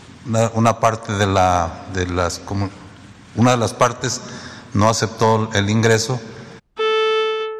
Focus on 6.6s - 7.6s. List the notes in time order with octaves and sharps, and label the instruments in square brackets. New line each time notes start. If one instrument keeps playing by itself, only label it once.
[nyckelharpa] A4